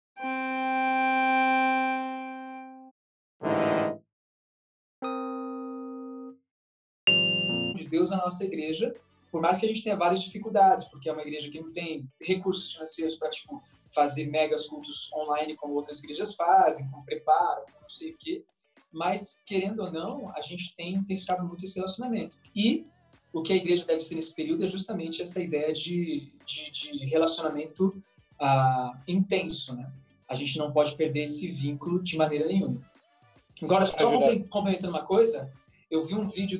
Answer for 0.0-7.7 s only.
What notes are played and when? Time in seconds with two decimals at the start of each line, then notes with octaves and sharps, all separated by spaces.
0.19 C4 G5
3.42 A1 G#2 D3 D#3 E4 D#5
5.02 C4 A#4 D#6
7.07 G#1 F3 G3 F7
7.49 F2 A#2